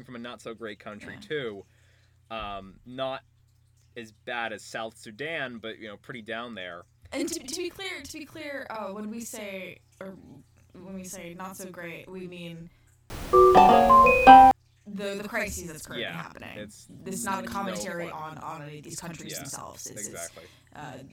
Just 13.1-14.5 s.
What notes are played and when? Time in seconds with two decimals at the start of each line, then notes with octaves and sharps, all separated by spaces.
13.33 F#4 B4 D6
13.55 G3 F#5 A5
13.69 A#3 G#4 C#5
13.90 C6
14.04 B4 C5 D#7
14.27 C4 B5 G6